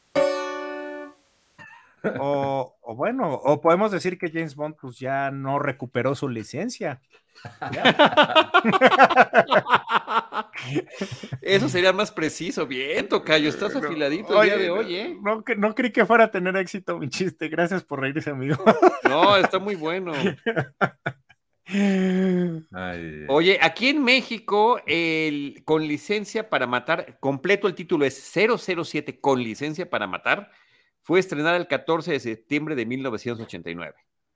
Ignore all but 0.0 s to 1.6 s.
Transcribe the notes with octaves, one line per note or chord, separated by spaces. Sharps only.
D4 F#4 C#5 D5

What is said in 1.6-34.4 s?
o, o, bueno, o podemos decir que James Bond pues ya no recuperó su licencia. Eso sería más preciso. Bien, Tocayo, estás afiladito el día de hoy, ¿eh? No, no creí que fuera a tener éxito mi chiste. Gracias por reírse, amigo. No, está muy bueno. Oye, aquí en México, el, con licencia para matar, completo el título es 007 con licencia para matar, fue estrenada el 14 de septiembre de 1989.